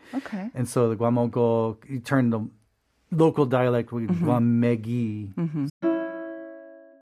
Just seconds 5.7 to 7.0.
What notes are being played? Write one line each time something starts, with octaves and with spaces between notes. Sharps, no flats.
C#4 E4